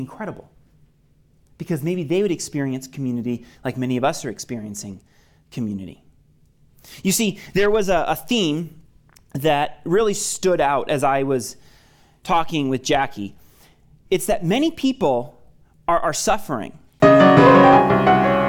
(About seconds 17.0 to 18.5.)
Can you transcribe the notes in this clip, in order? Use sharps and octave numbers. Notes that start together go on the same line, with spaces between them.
C#3 D#5
F#3 D5
C#3 B4
C5
F#3 C#5
G5
C2 G#5
C2
C2 F#5
C#5